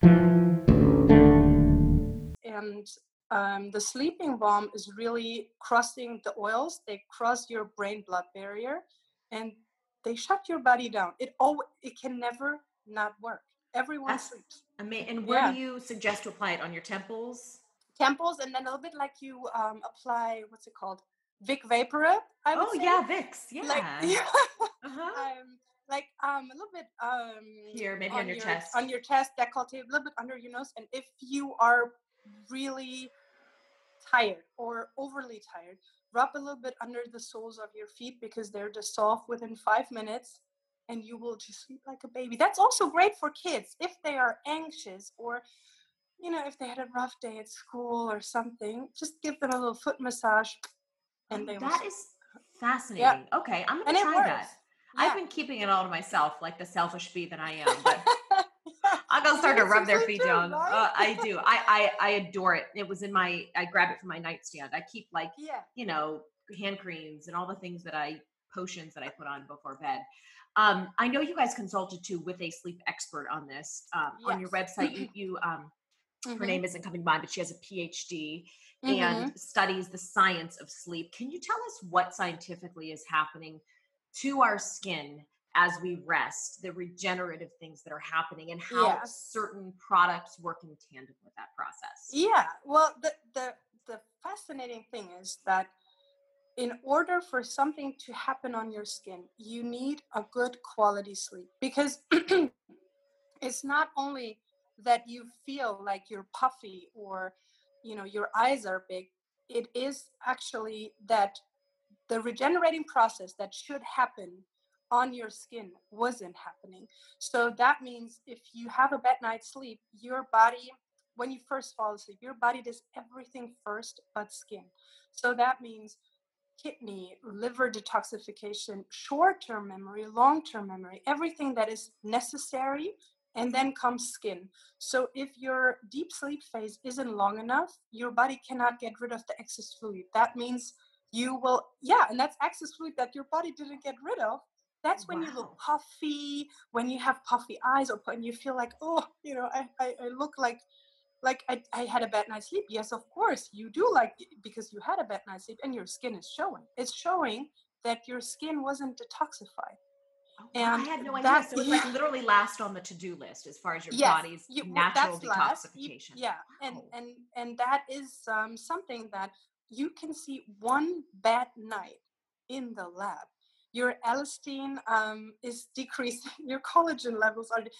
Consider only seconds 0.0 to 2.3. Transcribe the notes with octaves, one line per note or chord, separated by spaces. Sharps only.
E3 F3
A1 D2
D1 D#2 D3 A3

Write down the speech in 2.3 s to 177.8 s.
And um, the sleeping balm is really crossing the oils. They cross your brain blood barrier, and they shut your body down. It all it can never not work. Everyone That's sleeps. Amazing. And where yeah. do you suggest to apply it on your temples? Temples, and then a little bit like you um, apply what's it called? Vicks VapoRub. I would oh say. yeah, Vicks. Yeah. Like, yeah. uh-huh. um, like um, a little bit um, here, maybe on, on your, your, chest. On your chest, decollete, a little bit under your nose, and if you are really tired or overly tired, rub a little bit under the soles of your feet because they're just soft within five minutes and you will just sleep like a baby. That's also great for kids if they are anxious or you know, if they had a rough day at school or something, just give them a little foot massage and that is fascinating. Okay, I'm gonna try that. Yeah. I've been keeping it all to myself, like the selfish bee that I am. But I'm gonna start to rub their feet down. Right? Uh, I do. I, I I adore it. It was in my. I grab it from my nightstand. I keep like yeah. you know hand creams and all the things that I potions that I put on before bed. Um, I know you guys consulted too with a sleep expert on this. Um, yes. On your website, you, you um, mm-hmm. her name isn't coming to mind, but she has a PhD mm-hmm. and studies the science of sleep. Can you tell us what scientifically is happening to our skin as we rest, the regenerative things that are happening, and how yeah. certain products work in tandem with that process? Yeah, well, the, the, the fascinating thing is that in order for something to happen on your skin, you need a good quality sleep because it's not only that you feel like you're puffy or you know your eyes are big it is actually that the regenerating process that should happen on your skin wasn't happening. So that means if you have a bad night's sleep your body when you first fall asleep your body does everything first but skin. So that means kidney liver detoxification short-term memory long-term memory everything that is necessary and then comes skin. So if your deep sleep phase isn't long enough, your body cannot get rid of the excess fluid. That means you will, yeah, and that's excess fluid that your body didn't get rid of. That's when wow. you look puffy, when you have puffy eyes, or when you feel like, oh, you know, I, I, I look like like I, I had a bad night's sleep yes of course you do like because you had a bad night's sleep and your skin is showing it's showing that your skin wasn't detoxified And I had no idea. So it's like literally last on the to-do list as far as your Yes, body's you- natural that's last. You- detoxification. yeah and Wow. and and that is um, something that you can see one bad night in the lab your elastin um, is decreasing your collagen levels are